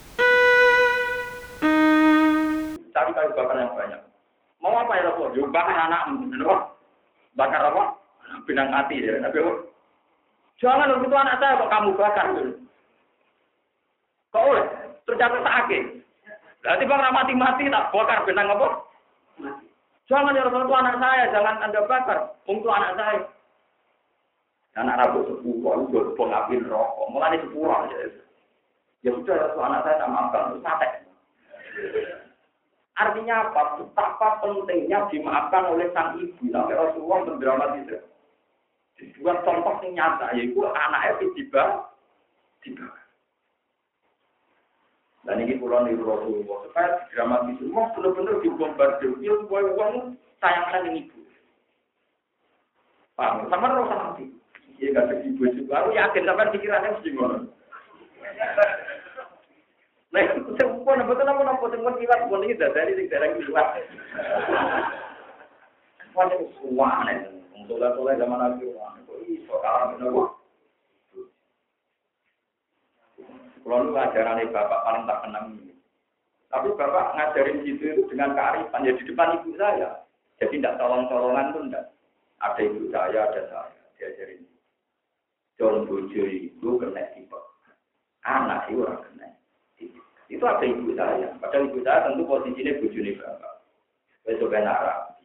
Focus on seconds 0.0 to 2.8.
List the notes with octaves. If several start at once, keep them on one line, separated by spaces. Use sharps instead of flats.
B4
D#4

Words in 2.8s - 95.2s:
cari kayu bakar yang banyak. Mau apa ya Rasulullah? Bakar anakmu, bakar apa? benang mati ya. Nabi Jangan untuk anak saya kok kamu bakar dulu. Kok oleh terjatuh sakit. Berarti bang mati-mati tak bakar benang apa? Jangan ya Rasulullah anak saya, jangan anda bakar untuk anak saya. Anak rabu sepuluh, itu pengapin rokok, mulai sepuluh ya. Ya sudah ya anak saya tak maafkan, itu sate. Artinya apa? Betapa pentingnya dimaafkan oleh sang ibu. Sampai Rasulullah mendramatisir. Dua contoh yang nyata, yaitu anaknya tiba tiba. Dan ini pulau di Rasulullah supaya dramatis semua benar-benar dibombardir. Dia supaya uang sayangkan yang ibu. Paham? Sama rasa nanti. Iya ada ibu juga. Aku yakin sampai pikirannya mesti ngono. Nah, sempurna betul apa nopo sempurna kiwat pun ini dari sing dereng kiwat. Wah, itu suwane. Untuk lah zaman Nabi iso kalah Kalau ajaran bapak paling tak kenang ini. Tapi bapak ngajarin gitu itu dengan kearifan ya di depan ibu saya. Jadi tidak tolong-tolongan tuh enggak. Ada ibu saya, ada saya. Diajarin. Jangan bojo itu kena tipe. Anak itu orang kena. Itu ada ibu saya. Padahal ibu saya tentu posisinya bojone bapak. Besok kan Arab.